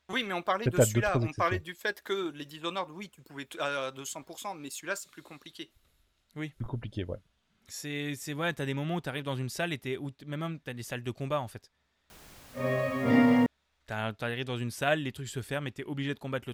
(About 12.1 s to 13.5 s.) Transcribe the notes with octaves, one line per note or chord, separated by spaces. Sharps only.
C3 C4 C#5 D#5
A#2 D#3 B3 C#4 A#4 F5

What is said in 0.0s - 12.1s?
Oui, mais on parlait de celui-là. On parlait du fait que les Dishonored, oui, tu pouvais à 200%, mais celui-là, c'est plus compliqué. Plus compliqué, ouais. C'est, c'est ouais, t'as des moments où t'arrives dans une salle et t'es, où même même t'as des salles de combat en fait.